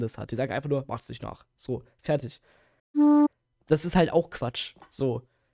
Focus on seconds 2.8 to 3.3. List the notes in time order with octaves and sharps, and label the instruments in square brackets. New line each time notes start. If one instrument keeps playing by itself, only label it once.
[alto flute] D4